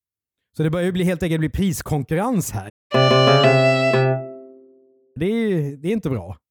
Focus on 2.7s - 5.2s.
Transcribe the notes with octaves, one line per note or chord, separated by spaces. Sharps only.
C3 D5
C3
C#3
C3 E5
C3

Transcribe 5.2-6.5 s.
Det är, det är inte bra.